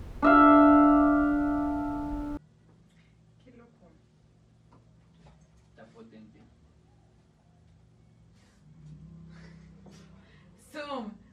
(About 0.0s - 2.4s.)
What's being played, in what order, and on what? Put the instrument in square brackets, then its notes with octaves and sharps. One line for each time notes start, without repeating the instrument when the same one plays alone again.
[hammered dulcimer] D4 E5 F5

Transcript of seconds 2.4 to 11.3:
Qué loco. Está potente. Zoom,